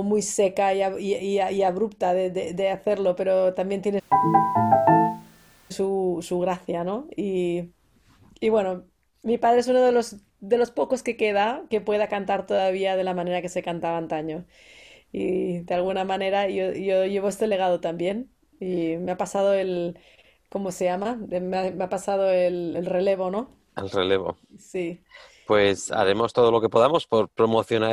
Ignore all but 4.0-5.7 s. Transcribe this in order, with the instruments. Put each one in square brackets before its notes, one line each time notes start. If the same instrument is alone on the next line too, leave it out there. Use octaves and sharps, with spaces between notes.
[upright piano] G5 B5
E3 A3
G5 B5
A2 F5 A5
E5 G5
E3 A3 F5 A5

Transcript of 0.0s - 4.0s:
muy seca y, ab- y- y- y abrupta de, de- de hacerlo, pero también tiene